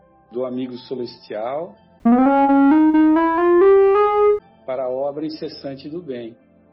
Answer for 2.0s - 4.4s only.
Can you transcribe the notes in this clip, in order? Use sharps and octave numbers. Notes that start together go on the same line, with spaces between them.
A#3
B3
C4
C#4
C#4
D#4
D#4
E4
F4
G4
G#4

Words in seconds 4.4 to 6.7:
para a obra incessante do bem.